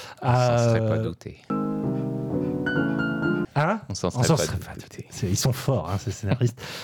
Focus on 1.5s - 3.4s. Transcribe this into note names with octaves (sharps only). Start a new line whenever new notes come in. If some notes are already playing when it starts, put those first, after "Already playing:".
Already playing: D#3 G#3 C4 E6
C3 D#3 G3
F#2 D3 F#3 B3
F#6
C#3 E3 A3 C#4 F6
F6
D3 F3 G#3 F6